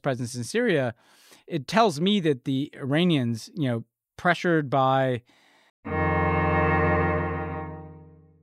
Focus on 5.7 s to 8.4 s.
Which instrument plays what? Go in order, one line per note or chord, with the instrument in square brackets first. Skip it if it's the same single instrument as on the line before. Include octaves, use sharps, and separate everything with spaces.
[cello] F2 D#3